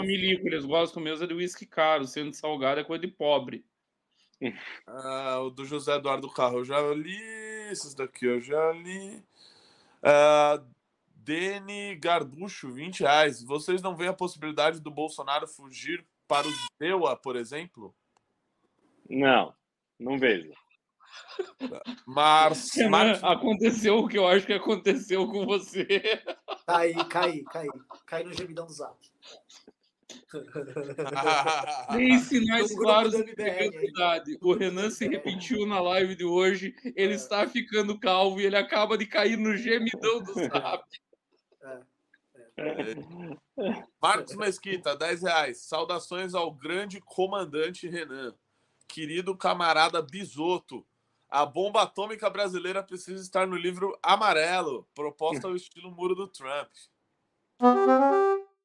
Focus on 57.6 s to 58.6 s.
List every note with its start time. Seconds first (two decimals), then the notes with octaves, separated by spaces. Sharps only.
57.62 B3
57.74 G4
57.86 C4
57.98 C#4
58.10 G4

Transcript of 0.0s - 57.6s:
Milico, eles gostam mesmo é de uísque caro. Sendo salgado é coisa de pobre. Ah, o do José Eduardo Carro, eu já li. Esses daqui eu já li. Ah, Dene Garducho, 20 reais. Vocês não veem a possibilidade do Bolsonaro fugir para o Zewa, por exemplo? Não, não vejo. Mas. Mar... Aconteceu o que eu acho que aconteceu com você. Cai, cai, cai. Cai no gemidão do zap. Tem sinais claros de verdade. O Renan se repetiu na live de hoje. Ele está ficando calvo e ele acaba de cair no gemidão do zap. É, é. Marcos Mesquita, 10 reais. Saudações ao grande comandante Renan. Querido camarada Bisoto. A bomba atômica brasileira precisa estar no livro amarelo, proposta ao estilo muro do Trump.